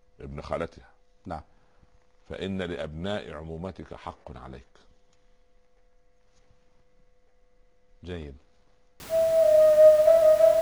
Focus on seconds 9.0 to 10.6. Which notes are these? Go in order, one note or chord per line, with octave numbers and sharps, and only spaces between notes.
E5
D#5
E5
D#5
E5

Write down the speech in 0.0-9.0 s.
ابن خالتها. نعم. فإن لأبناء عمومتك حق عليك. جيد.